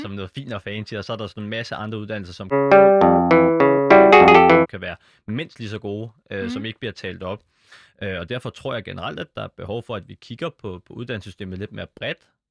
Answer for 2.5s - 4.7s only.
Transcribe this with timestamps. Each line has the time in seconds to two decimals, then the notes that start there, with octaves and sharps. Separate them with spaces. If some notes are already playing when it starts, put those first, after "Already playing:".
Already playing: C#3
2.72 G3
3.01 F2
3.31 E3
3.60 C#3
3.90 G3 E4 F#4
4.13 F#4 G#4
4.20 F2
4.28 G#4
4.34 G4 A4
4.50 E3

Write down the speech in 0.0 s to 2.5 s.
som noget fint og fancy, og så er der sådan en masse andre uddannelser, som